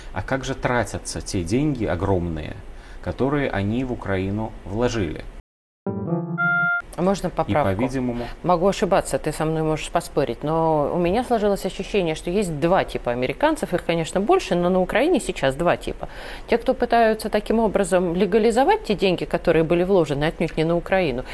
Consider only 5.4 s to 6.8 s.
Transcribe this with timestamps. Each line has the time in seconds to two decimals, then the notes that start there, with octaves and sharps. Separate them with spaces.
5.87 F#2 A2 G3
6.05 D3 E3 F3
6.38 F5